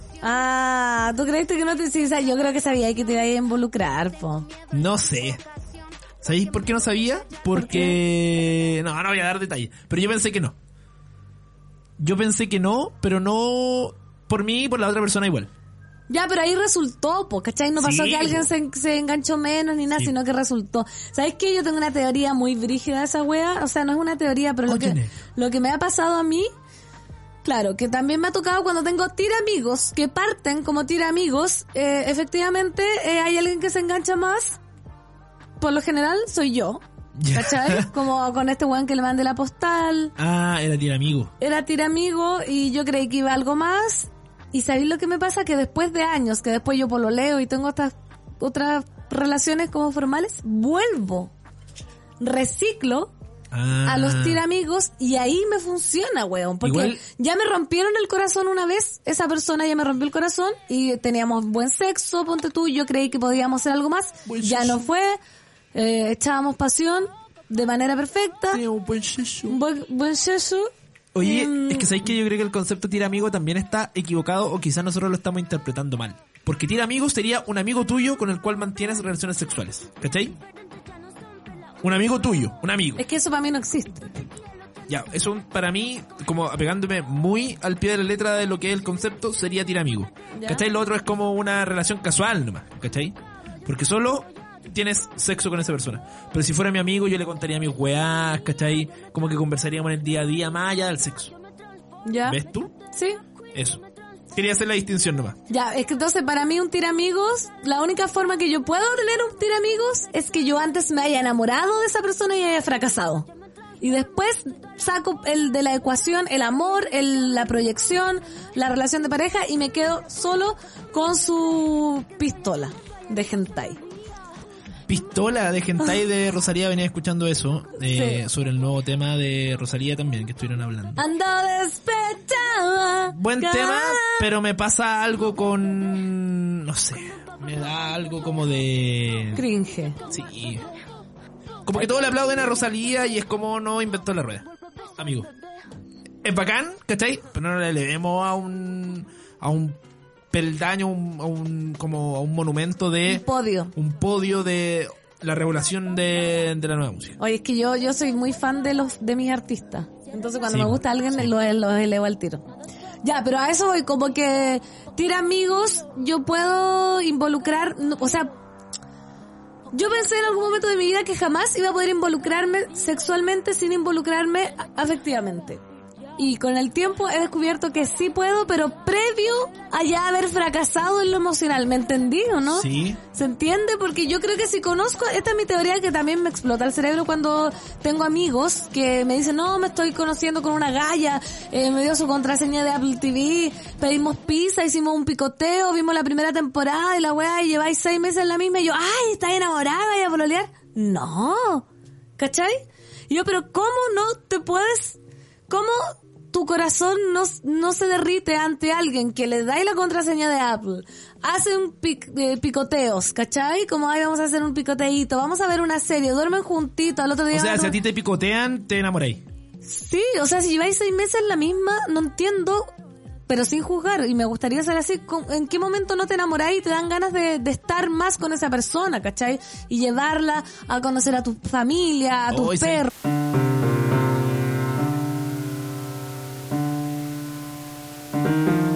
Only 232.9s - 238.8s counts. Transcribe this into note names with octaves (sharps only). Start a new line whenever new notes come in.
D3
C3
A#2
C3
D3
D3
D3
D#3
F3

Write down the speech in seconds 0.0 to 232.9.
ah, ¿tú creíste que no te sí, o sea, Yo creo que sabía que te iba a involucrar, po. No sé. ¿Sabéis por qué no sabía? Porque... No, no voy a dar detalles. Pero yo pensé que no. Yo pensé que no, pero no por mí y por la otra persona igual. Ya, pero ahí resultó, po, ¿cachai? No pasó Sí, que alguien se, se enganchó menos ni nada, Sí. sino que resultó. ¿Sabes qué? Yo tengo una teoría muy brígida de esa wea. O sea, no es una teoría, pero lo que, lo que me ha pasado a mí, claro, que también me ha tocado cuando tengo tira amigos que parten como tira amigos, eh, efectivamente eh, hay alguien que se engancha más. Por lo general soy yo. ¿Cachai? Como con este weón que le mandé la postal. Ah, era tiramigo. Era tira amigo y yo creí que iba algo más. Y sabéis lo que me pasa que después de años, que después yo pololeo y tengo estas otras relaciones como formales, vuelvo, reciclo Ah. a los tiramigos y ahí me funciona, weón. Porque Igual- ya me rompieron el corazón una vez, esa persona ya me rompió el corazón y teníamos buen sexo, ponte tú, yo creí que podíamos hacer algo más, Buen ya sexo. no fue, eh, echábamos pasión de manera perfecta, Tenía un buen sexo. buen, buen sexo. Oye, Mm. es que sabéis que yo creo que el concepto tira amigo también está equivocado o quizás nosotros lo estamos interpretando mal. Porque tira amigo sería un amigo tuyo con el cual mantienes relaciones sexuales. ¿Cachai? Un amigo tuyo, un amigo. Es que eso para mí no existe. Ya, eso para mí, como apegándome muy al pie de la letra de lo que es el concepto, sería tira amigo. Ya. ¿Cachai? Lo otro es como una relación casual nomás, ¿cachai? Porque solo tienes sexo con esa persona. Pero si fuera mi amigo, yo le contaría mis weás, ¿cachai? Como que conversaríamos en el día a día más allá del sexo. ¿Ya? ¿Ves tú? Sí. Eso. Quería hacer la distinción nomás. Ya, es que entonces para mí un tiramigos, la única forma que yo puedo tener un tiramigos es que yo antes me haya enamorado de esa persona y haya fracasado. Y después saco el de la ecuación, el amor, el, la proyección, la relación de pareja y me quedo solo con su pistola de hentai. Pistola de Gentai de Rosalía venía escuchando eso, eh, Sí. sobre el nuevo tema de Rosalía también que estuvieron hablando. Ando despechada. Buen tema, pero me pasa algo con... no sé, me da algo como de... Cringe. Sí. Como que todos le aplauden a Rosalía y es como no inventó la rueda. Amigo. Es bacán, ¿cachai? Pero no le elevemos a un... a un peldaño, un- a un, como a un monumento de... Un podio. un podio de la regulación de, de la nueva música. Oye, es que yo, yo soy muy fan de los, de mis artistas. Entonces cuando Sí, me gusta alguien, sí. los lo elevo al tiro. Ya, pero a eso voy, como que tira amigos, yo puedo involucrar, no, o sea, yo pensé en algún momento de mi vida que jamás iba a poder involucrarme sexualmente sin involucrarme afectivamente. Y con el tiempo he descubierto que sí puedo, pero previo a ya haber fracasado en lo emocional. ¿Me entendí o no? Sí. ¿Se entiende? Porque yo creo que si conozco, esta es mi teoría que también me explota el cerebro cuando tengo amigos que me dicen, no, me estoy conociendo con una galla, eh, me dio su contraseña de Apple TV, pedimos pizza, hicimos un picoteo, vimos la primera temporada y la weá y lleváis seis meses en la misma y yo, ay, ¿estás enamorada y a pololear? No, ¿cachai? Y yo, pero ¿cómo no te puedes, cómo tu corazón no, no se derrite ante alguien que le dais la contraseña de Apple, hace un pic- eh, picoteos, ¿cachai? Como, ay, vamos a hacer un picoteíto, vamos a ver una serie, duermen juntitos, al otro día... O sea, si a ti te picotean, te enamoráis. Sí, o sea, si lleváis seis meses en la misma, no entiendo, pero sin juzgar, y me gustaría saber así, ¿con- ¿en qué momento no te enamoráis y te dan ganas de, de estar más con esa persona, ¿cachai? Y llevarla a conocer a tu familia, a tu Hoy, ¿sabes perro.